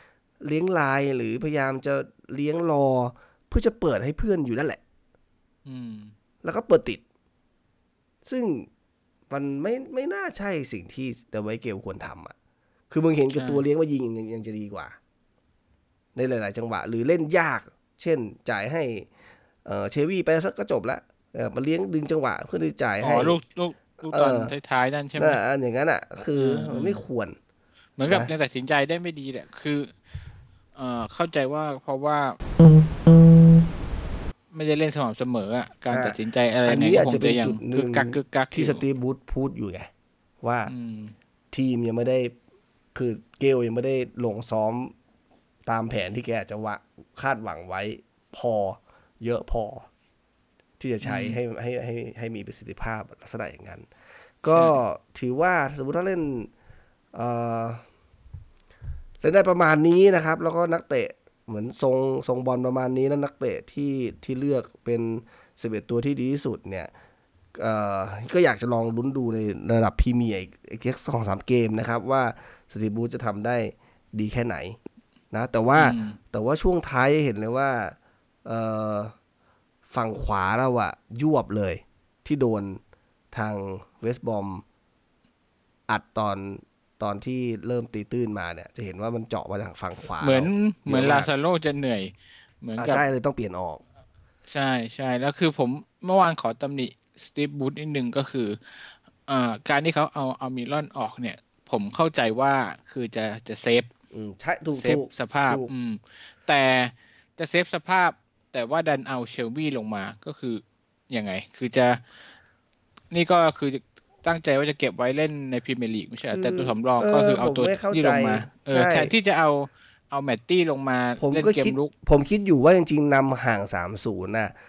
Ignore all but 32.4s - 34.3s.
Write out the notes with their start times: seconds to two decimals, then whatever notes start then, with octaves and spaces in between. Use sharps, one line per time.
32.60 E3
32.65 D#3
33.07 E3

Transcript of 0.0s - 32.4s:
เลี้ยงลายหรือพยายามจะเลี้ยงรอเพื่อจะเปิดให้เพื่อนอยู่นั่นแหละอืมแล้วก็เปิดติดซึ่งมันไม่ไม่น่าใช่สิ่งที่เดอะไวท์เกลควรทำอะคือมึงเห็นกับใช่ตัวเลี้ยงว่ายิงยังยังจะดีกว่าในหลาย ๆ จังหวะ หรือเล่นยากเช่นจ่ายให้เอ่อเชวี่ไปสักก็จบละเออมาเลี้ยงดึงจังหวะเพื่อที่จะจ่ายอ๋ให้อลูกลูกลูกตอนเออท้ายๆนั่นใช่ไหมน่ะอันอย่างนั้นอะ คืออมมันไม่ควรเหมือนกับนะยังตัดสินใจได้ไม่ดีแหละคือเอ่อเข้าใจว่าเพราะว่า